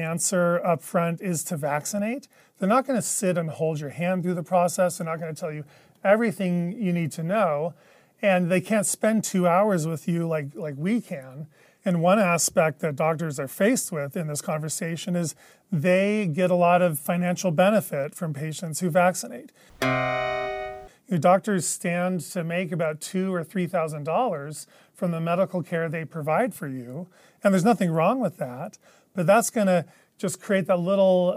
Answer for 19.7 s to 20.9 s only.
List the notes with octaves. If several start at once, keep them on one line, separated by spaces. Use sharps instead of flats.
C3 D#5 F#5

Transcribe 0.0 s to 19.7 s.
answer up front is to vaccinate, they're not going to sit and hold your hand through the process. They're not going to tell you everything you need to know. And they can't spend two hours with you like, like we can. And one aspect that doctors are faced with in this conversation is they get a lot of financial benefit from patients who vaccinate.